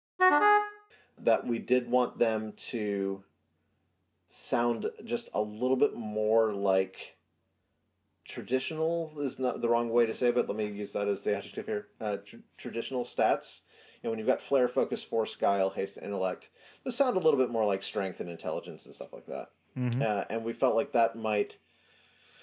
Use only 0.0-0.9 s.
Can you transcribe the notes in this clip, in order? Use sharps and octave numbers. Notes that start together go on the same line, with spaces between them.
F#4
D4
G#4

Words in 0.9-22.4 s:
that we did want them to sound just a little bit more like traditional is not the wrong way to say it, but let me use that as the adjective here. Uh, tr- traditional stats. You know, when you've got flair, focus, force, guile, haste, intellect, those sound a little bit more like strength and intelligence and stuff like that. Mm-hmm. Uh, and we felt like that might